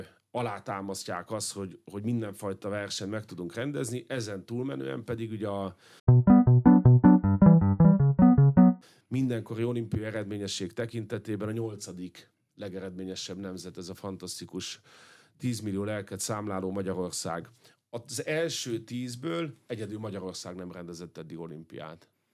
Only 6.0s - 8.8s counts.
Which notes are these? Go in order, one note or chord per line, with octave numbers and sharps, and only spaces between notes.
B2
G3 B3
B2
F#3 B3 D4
B2
F#3 B3 D4
G2
E3 G3
G2
E3 G3
C#3
F#3 B3
C#3
F#3 B3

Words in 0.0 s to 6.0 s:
alátámasztják azt, hogy, hogy mindenfajta versenyt meg tudunk rendezni, ezen túlmenően pedig ugye a